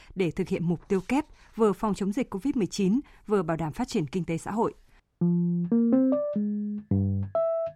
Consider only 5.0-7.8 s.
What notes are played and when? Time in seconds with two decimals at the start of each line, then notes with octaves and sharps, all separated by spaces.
5.21 F3
5.72 A#3
5.93 C4
6.12 D5
6.36 G#3
6.91 G2
7.35 E5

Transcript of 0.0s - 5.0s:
để thực hiện mục tiêu kép vừa phòng chống dịch COVID-19, vừa bảo đảm phát triển kinh tế xã hội.